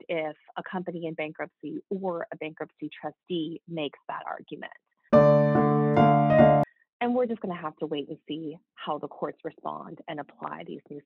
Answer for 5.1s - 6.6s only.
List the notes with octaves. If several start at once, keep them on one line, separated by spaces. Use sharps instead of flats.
D3 A3 D5
D3 A3
D3 A3 F5
D#5
D3 A3 F5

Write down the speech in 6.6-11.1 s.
And we're just going to have to wait and see how the courts respond and apply these new